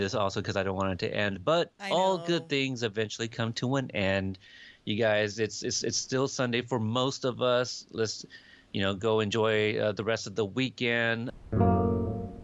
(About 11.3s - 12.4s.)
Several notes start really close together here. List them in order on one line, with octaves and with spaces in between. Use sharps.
A2 F#2 A#3